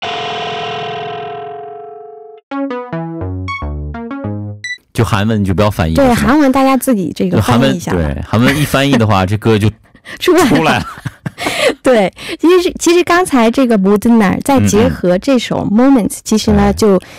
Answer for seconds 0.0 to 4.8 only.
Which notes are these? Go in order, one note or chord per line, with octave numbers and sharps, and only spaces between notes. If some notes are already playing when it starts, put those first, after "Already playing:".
G#4 A4 F5 F#5
C#4
B3
E3
F#2
C#6
D2
A#3
C#4
G#2
B6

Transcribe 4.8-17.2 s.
就韩文你就不要翻译了，对，韩文大家自己这个翻译一下吧，对韩文一翻译的话， 这歌就出来出来了。对，其实其实刚才这个 Modern 再结合这首 Moments，、其实呢就